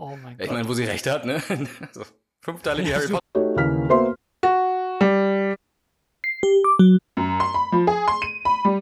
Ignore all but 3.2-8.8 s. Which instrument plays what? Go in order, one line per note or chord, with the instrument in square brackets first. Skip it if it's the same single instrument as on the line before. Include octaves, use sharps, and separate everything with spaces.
[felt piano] A3 D#4 F#4 G4 C#5
D#2 C#3 E3 A#3 F6 B6
A#3 B3 F#4 C5 E5 C6
F#4
G3
[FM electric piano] C7
G4
D6
F#3
[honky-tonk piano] F#2
C6
B5
F3
G#4
C6
D#7
B5
G3